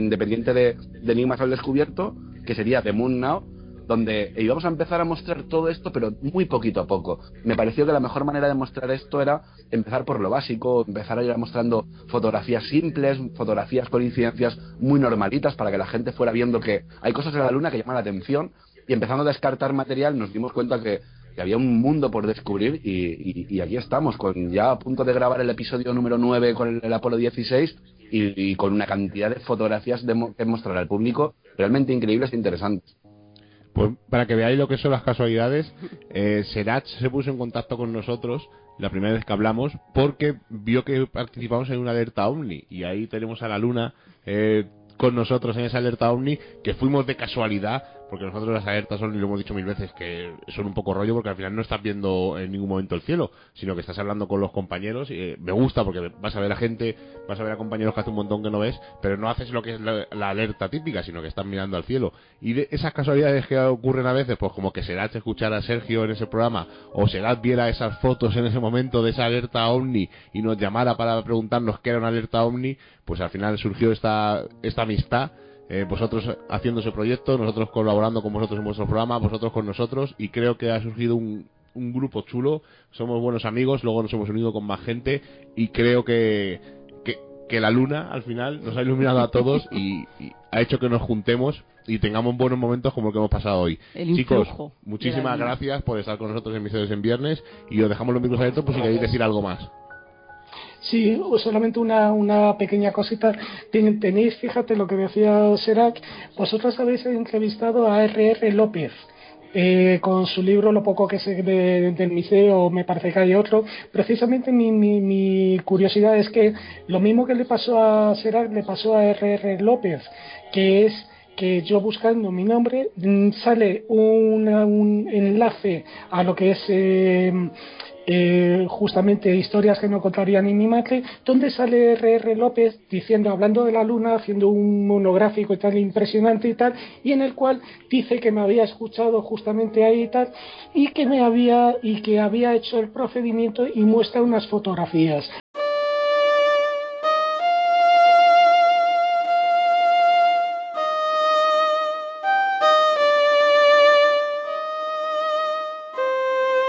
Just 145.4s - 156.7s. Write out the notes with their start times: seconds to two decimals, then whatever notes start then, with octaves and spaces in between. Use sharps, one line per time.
145.56 D5
147.04 D#5
147.41 F5
149.27 F5
150.75 D#5
152.24 G5
152.61 D#5
152.98 D5
154.46 D#5
155.95 C5